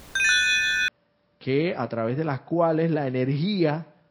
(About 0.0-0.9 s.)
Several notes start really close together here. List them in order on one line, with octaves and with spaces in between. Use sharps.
G6 D#7 A6 F#6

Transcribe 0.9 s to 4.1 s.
que a través de las cuales la energía